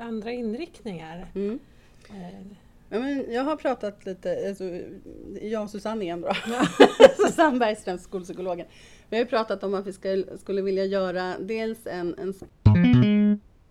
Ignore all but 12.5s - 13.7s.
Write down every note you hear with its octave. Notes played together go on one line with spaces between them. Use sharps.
G#2
F3
B3
B2
G#3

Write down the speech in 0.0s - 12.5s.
andra inriktningar. Mm. Eh. Ja, men jag har pratat lite, alltså, jag och Susanne igen då. Susanne Bergström, skolpsykologen. Vi har pratat om att vi ska, skulle vilja göra dels en, en,